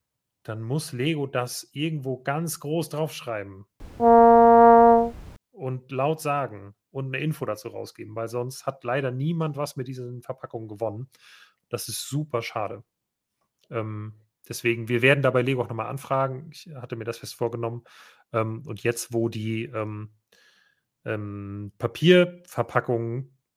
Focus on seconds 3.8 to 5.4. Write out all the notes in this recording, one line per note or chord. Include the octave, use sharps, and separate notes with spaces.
A#3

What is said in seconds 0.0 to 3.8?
dann muss Lego das irgendwo ganz groß draufschreiben